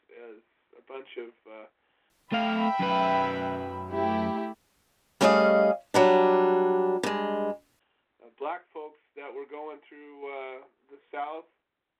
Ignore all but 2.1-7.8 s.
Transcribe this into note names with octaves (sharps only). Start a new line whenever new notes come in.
A3 E5 F5 G5 B5
F#2 B4
A3 E4 G4
G3 A3 C#4 G#4 D#5 F5
F#3 G3 D4
G2 G#3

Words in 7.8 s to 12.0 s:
uh, black folks that were going through uh, the South